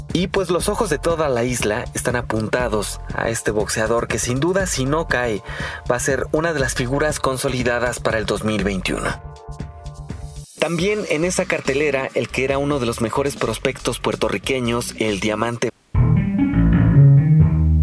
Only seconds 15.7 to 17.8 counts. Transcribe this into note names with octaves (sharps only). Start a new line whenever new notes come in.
D#1
G3
C#4
A1
A1
C#3
D#3
D#2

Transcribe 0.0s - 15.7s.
Y pues los ojos de toda la isla están apuntados a este boxeador que sin duda si no cae va a ser una de las figuras consolidadas para el 2021. También en esa cartelera, el que era uno de los mejores prospectos puertorriqueños, el Diamante